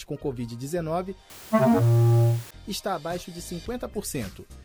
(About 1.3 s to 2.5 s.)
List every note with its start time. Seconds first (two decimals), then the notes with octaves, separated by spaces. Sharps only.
1.53 A3
1.59 C3
1.66 A#3
1.73 F#2
1.79 A#2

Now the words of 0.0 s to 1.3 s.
com Covid-19